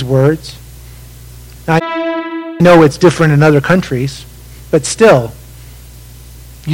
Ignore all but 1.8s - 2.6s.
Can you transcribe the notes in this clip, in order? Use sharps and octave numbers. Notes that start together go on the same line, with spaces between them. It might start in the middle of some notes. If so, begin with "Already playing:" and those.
Already playing: E4